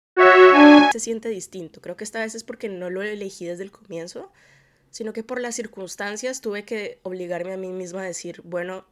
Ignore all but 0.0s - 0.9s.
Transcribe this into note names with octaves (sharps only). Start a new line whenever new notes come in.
F#4 C#5 E5
D4 G#5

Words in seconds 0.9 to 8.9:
se siente distinto. Creo que esta vez es porque no lo elegí desde el comienzo, sino que por las circunstancias tuve que obligarme a mí misma a decir, bueno,